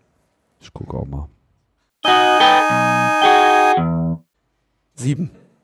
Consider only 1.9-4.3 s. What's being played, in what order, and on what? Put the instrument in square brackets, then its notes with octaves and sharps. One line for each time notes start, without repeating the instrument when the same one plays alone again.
[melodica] D#4 G#5 [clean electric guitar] F#4 D#5
[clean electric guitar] A4 B4 G5
B1
F#4 G#4 G5
E2